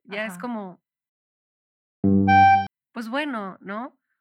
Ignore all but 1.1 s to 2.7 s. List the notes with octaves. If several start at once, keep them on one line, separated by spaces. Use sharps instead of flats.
G2
G5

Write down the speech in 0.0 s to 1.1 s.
Ya es como,